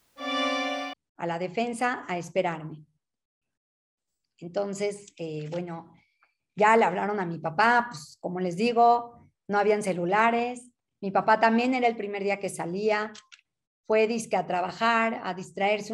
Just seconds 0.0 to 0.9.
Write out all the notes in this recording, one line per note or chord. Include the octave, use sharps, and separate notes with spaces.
C4 C#4 D5 F5 F#5 D6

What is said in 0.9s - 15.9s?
a la defensa a esperarme. Entonces, eh, bueno, ya le hablaron a mi papá, pues como les digo, no habían celulares. Mi papá también era el primer día que salía, fue disque a trabajar, a distraerse